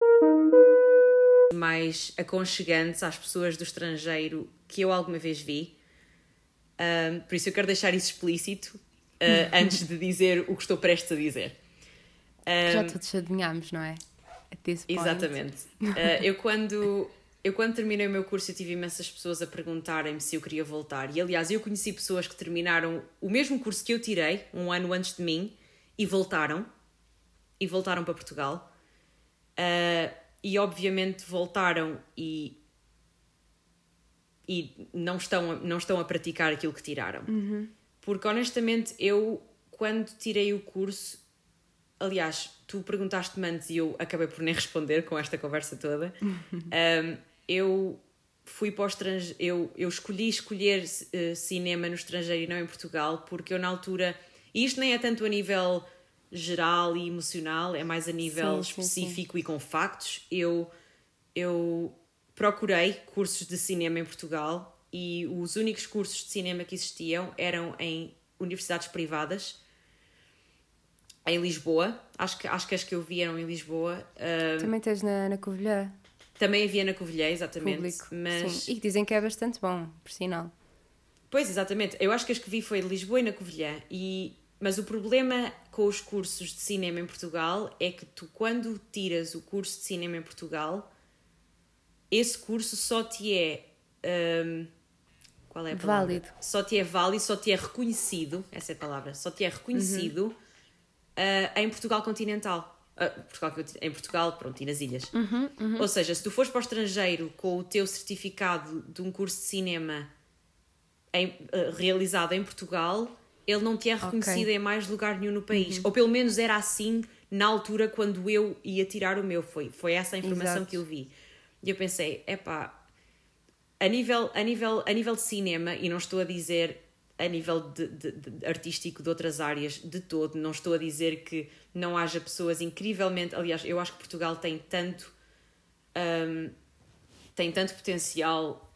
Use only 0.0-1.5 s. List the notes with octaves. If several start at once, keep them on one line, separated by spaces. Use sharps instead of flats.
A#4
D#4
B4